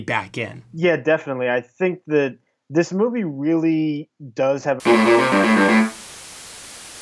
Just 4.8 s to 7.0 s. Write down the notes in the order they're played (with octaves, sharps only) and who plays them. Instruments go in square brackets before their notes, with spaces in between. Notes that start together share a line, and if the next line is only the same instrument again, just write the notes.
[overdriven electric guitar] A#2
A2
A#2
C3
G2
A2
G2
A2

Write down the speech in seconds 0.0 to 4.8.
back in. Yeah, definitely. I think that this movie really does have